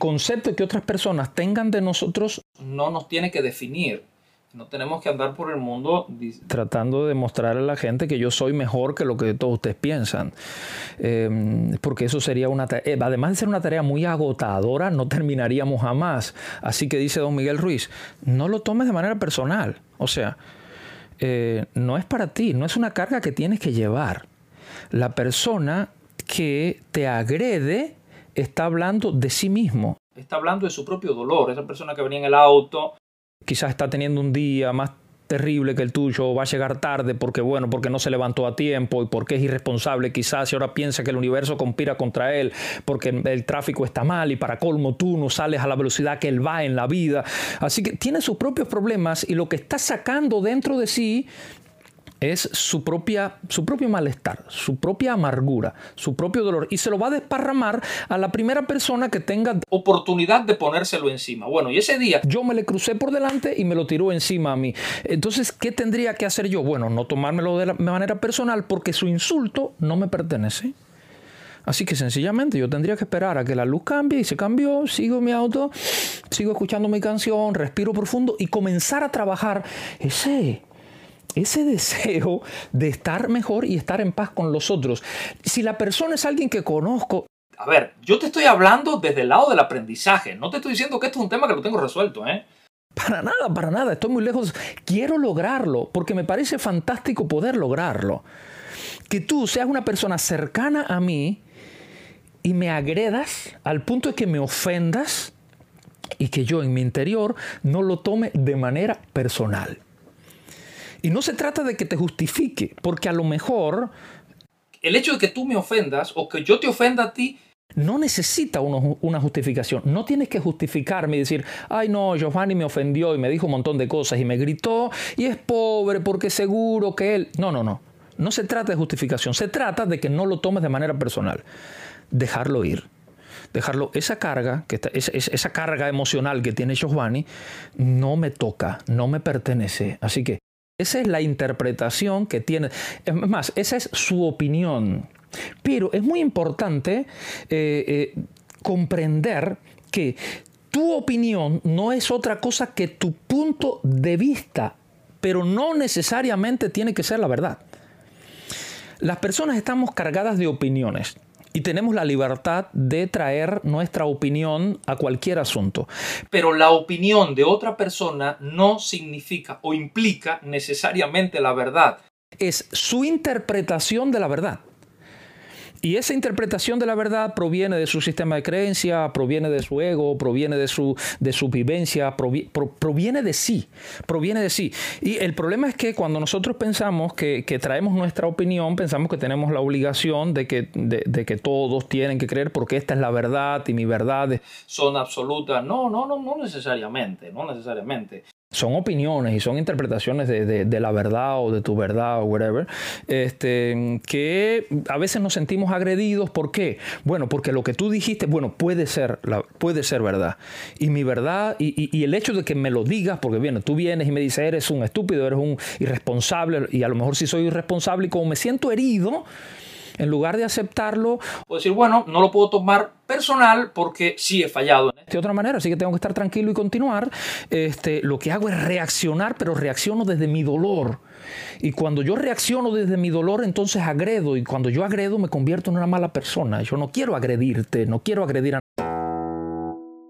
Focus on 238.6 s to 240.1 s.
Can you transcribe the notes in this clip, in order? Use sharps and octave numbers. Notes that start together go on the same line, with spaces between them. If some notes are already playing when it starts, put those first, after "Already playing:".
E2